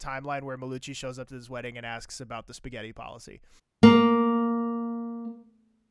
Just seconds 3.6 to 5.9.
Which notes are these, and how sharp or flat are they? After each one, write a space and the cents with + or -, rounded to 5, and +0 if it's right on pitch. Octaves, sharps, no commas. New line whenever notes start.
A#3 +0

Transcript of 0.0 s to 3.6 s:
timeline where malucci shows up to this wedding and asks about the spaghetti policy.